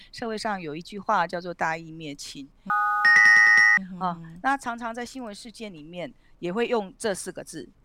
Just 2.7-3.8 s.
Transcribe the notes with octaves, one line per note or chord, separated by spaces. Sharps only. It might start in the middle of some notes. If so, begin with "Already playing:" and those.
Already playing: G#5 D#6 F#6
A#6
B6
A#6
B6
A#6
B6